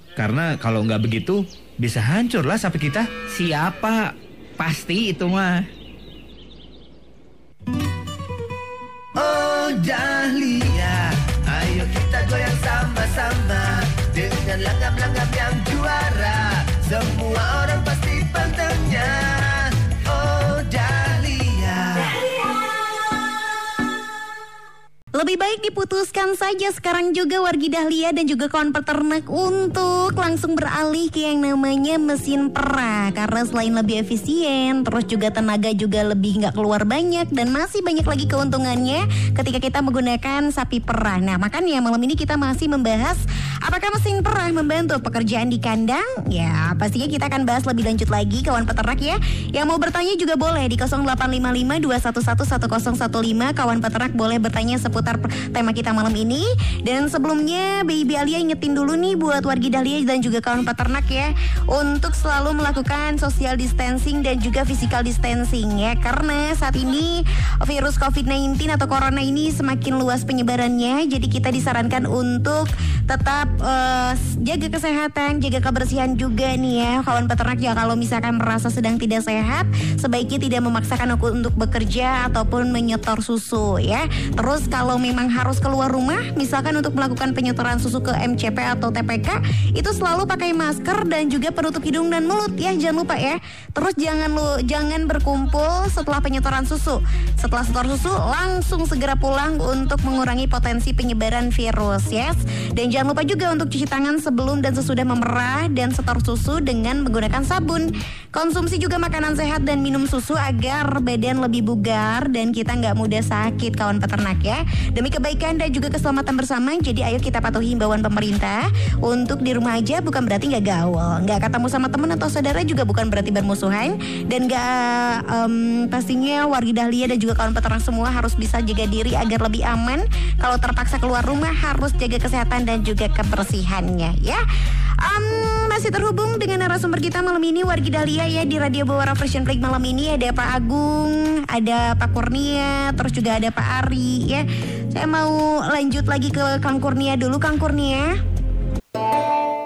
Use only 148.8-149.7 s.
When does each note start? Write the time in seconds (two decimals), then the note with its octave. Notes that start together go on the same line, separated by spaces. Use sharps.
148.95 A3
149.12 D4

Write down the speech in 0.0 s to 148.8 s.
Karena kalau nggak begitu, bisa hancurlah sapi kita. Siapa? Pasti itu mah. Oh Dahlia Ayo kita goyang sama-sama Dengan langgam-langgam yang juara Semua orang pasti pantengnya Lebih baik diputuskan saja sekarang juga wargi Dahlia dan juga kawan peternak untuk langsung beralih ke yang namanya mesin perah karena selain lebih efisien, terus juga tenaga juga lebih nggak keluar banyak dan masih banyak lagi keuntungannya ketika kita menggunakan sapi perah. Nah makanya malam ini kita masih membahas apakah mesin perah membantu pekerjaan di kandang? Ya pastinya kita akan bahas lebih lanjut lagi kawan peternak ya. Yang mau bertanya juga boleh di 0855 211 1015 kawan peternak boleh bertanya seputar tema kita malam ini. Dan sebelumnya Baby Alia ingetin dulu nih buat wargi Dahlia dan juga kawan peternak ya untuk selalu melakukan social distancing dan juga physical distancing ya karena saat ini virus COVID-19 atau corona ini semakin luas penyebarannya. Jadi kita disarankan untuk tetap eh, jaga kesehatan, jaga kebersihan juga nih ya kawan peternak ya kalau misalkan merasa sedang tidak sehat sebaiknya tidak memaksakan aku untuk bekerja ataupun menyetor susu ya. Terus kalau memang harus keluar rumah, misalkan untuk melakukan penyetoran susu ke MCP atau TPK, itu selalu pakai masker dan juga penutup hidung dan mulut ya, jangan lupa ya. Terus jangan lu jangan berkumpul setelah penyetoran susu. Setelah setor susu langsung segera pulang untuk mengurangi potensi penyebaran virus, yes. Dan jangan lupa juga untuk cuci tangan sebelum dan sesudah memerah dan setor susu dengan menggunakan sabun. Konsumsi juga makanan sehat dan minum susu agar badan lebih bugar dan kita nggak mudah sakit kawan peternak ya. Demi kebaikan dan juga keselamatan bersama, jadi ayo kita patuhi himbauan pemerintah untuk di rumah aja bukan berarti nggak gaul, nggak ketemu sama teman atau saudara juga bukan berarti bermusuhan dan nggak em, pastinya wargi Dahlia dan juga kawan peternak semua harus bisa jaga diri agar lebih aman. Kalau terpaksa keluar rumah harus jaga kesehatan dan juga kebersihannya ya. Em, masih terhubung dengan narasumber kita malam ini wargi Dahlia ya di Radio Bawara Fresh Break malam ini ada Pak Agung, ada Pak Kurnia, terus juga ada Pak Ari ya. Saya mau lanjut lagi ke Kang Kurnia dulu Kang Kurnia.